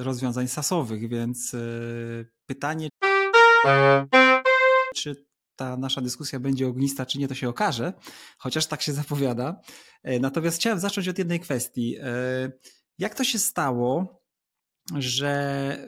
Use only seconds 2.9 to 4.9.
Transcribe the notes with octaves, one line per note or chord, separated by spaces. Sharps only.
G4
A#4
C#3
C4
C5